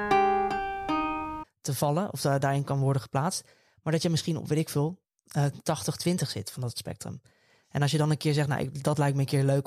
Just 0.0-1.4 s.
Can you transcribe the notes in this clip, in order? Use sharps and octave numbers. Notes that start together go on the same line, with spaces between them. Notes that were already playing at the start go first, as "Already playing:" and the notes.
Already playing: G#3
G4
G4
D#4